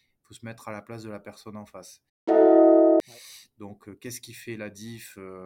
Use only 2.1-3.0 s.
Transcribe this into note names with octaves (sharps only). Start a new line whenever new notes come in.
E4 F#4 A4 D#5 E5 F#5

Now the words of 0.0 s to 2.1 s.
faut se mettre à la place de la personne en face.